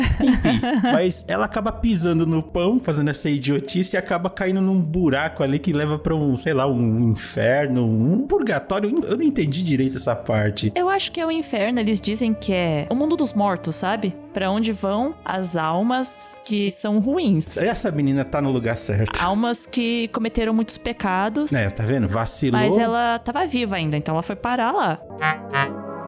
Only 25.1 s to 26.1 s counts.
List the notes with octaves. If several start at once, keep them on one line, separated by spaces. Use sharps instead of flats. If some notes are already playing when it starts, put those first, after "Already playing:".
Already playing: G2 G3 A#3
D#3
G2 C#3 E3 G#3 C#4 E4